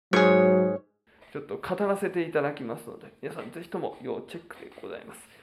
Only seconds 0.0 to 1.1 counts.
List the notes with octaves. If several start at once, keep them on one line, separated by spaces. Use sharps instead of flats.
G#2 F#3 G#4 C#5